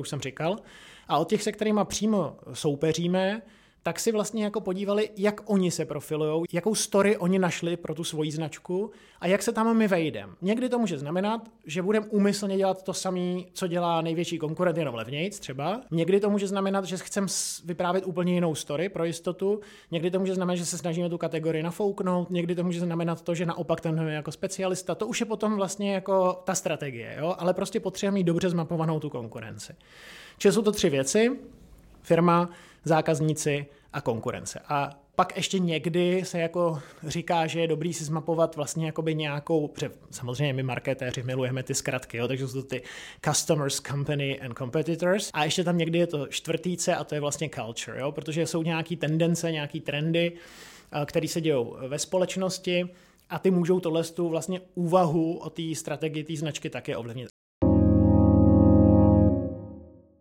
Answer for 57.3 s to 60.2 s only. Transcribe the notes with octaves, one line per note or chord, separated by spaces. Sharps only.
E2 G#2 F3 C4 C#4 D#4